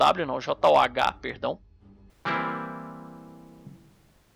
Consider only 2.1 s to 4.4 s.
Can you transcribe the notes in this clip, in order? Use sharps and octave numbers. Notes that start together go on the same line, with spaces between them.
E3 G3 A#3 C4 E4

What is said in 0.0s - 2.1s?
não, JOH, perdão.